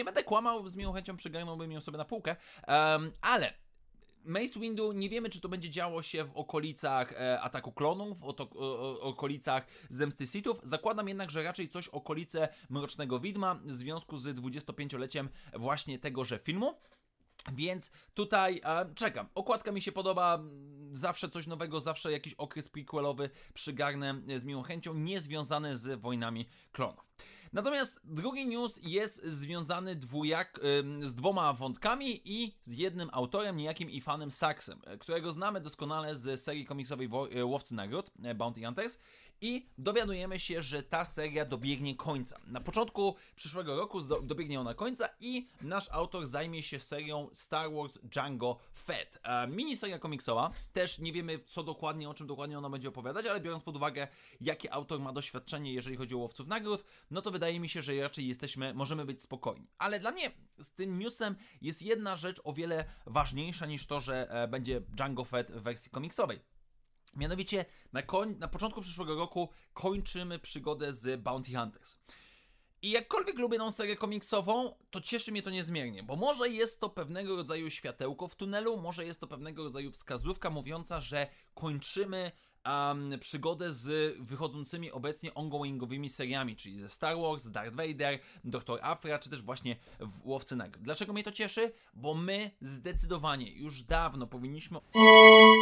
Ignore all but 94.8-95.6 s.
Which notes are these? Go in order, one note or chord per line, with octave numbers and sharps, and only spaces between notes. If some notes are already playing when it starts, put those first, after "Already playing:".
A3 B5 C#6